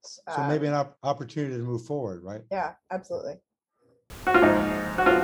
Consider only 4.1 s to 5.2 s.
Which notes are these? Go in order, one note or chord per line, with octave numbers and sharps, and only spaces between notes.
F#4
F4
G#2 F3 D#4
F#4
F3 F4